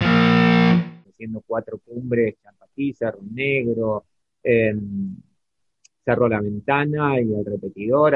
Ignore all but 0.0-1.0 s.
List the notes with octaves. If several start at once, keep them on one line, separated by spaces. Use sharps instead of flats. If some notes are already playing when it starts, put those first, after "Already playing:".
F3 A#3